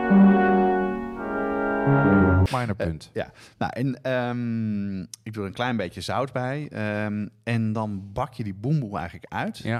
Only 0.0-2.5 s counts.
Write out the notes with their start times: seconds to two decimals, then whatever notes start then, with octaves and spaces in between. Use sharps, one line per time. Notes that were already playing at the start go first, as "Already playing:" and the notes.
Already playing: A#3 C#4 F#4
0.10 G3
1.16 G#3 C#4 E4 G4 A#4
1.86 C#3
2.04 G2
2.20 F#2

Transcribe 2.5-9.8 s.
Minor punt. Ja, nou en ehm, ik doe er een klein beetje zout bij. ehm, en dan bak je die boemboe eigenlijk uit Ja.